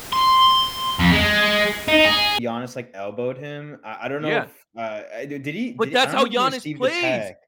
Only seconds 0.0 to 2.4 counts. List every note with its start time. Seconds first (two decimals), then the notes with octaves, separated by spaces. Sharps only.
0.13 C6
1.00 F2
1.13 G#3
1.88 D#4
2.05 G#4